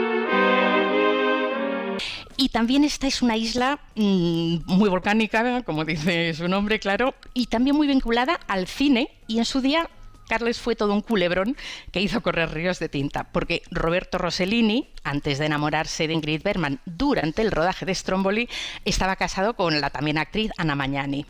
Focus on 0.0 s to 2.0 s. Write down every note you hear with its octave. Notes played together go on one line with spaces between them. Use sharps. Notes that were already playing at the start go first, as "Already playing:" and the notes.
Already playing: A#3 F#4 A4
G3 B3 D#4 G4 C5
C4 D#4 G#4 C5
G3 A#3 C#4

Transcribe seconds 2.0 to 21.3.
Y también esta es una isla mm, muy volcánica, como dice su nombre, claro, y también muy vinculada al cine y en su día Carles fue todo un culebrón que hizo correr ríos de tinta, porque Roberto Rossellini, antes de enamorarse de Ingrid Bergman durante el rodaje de Stromboli, estaba casado con la también actriz Ana Magnani.